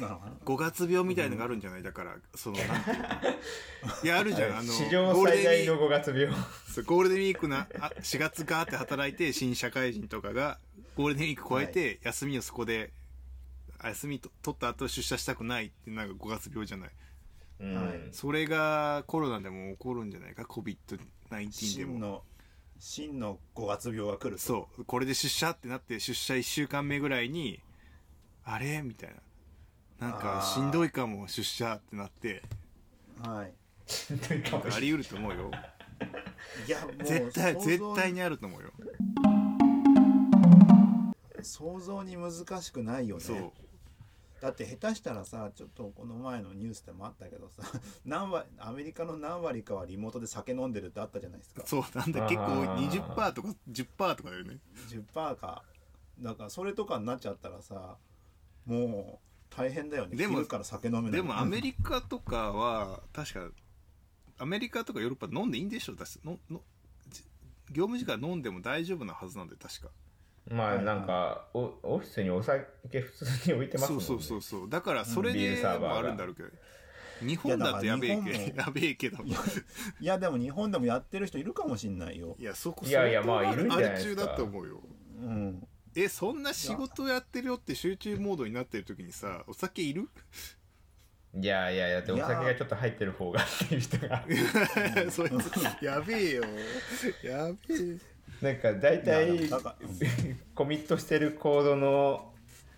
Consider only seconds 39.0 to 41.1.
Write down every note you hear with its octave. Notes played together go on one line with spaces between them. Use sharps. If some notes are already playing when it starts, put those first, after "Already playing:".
Already playing: G3 A#3
C#4
G#3 C4
A#3 C#4
C#4
G#3 C4
G3 A#3
F3
G3
G#3
G3 A#3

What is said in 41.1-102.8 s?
想像に難しくないよね。そうだって下手したらさちょっとこの前のニュースでもあったけどさ何割アメリカの何割かはリモートで酒飲んでるってあったじゃないですか。そうなんだ結構あー。20%とか10%とかだよね。10%か。だからそれとかになっちゃったらさもう大変だよね。でも昼から酒飲めない。でもアメリカとかは確かアメリカとかヨーロッパ飲んでいいんでしょ？確かののじ業務時間飲んでも大丈夫なはずなんで確かまあなんかおオフィスにお酒普通に置いてますもんね。そうそうそうそう。だからそれでもあるんだろうけど。日本だとやべえけ。いやべえけどいやでも日本でもやってる人いるかもしんないよ。いやそこいやいやまあいるんじゃないですか。中だと思うよ。うん。えそんな仕事やってるよって集中モードになってる時にさお酒いる？いやいやいやでお酒がちょっと入ってる方がっていう人が。そいつやべえよ。やべえなんか大体コミットしてるコードの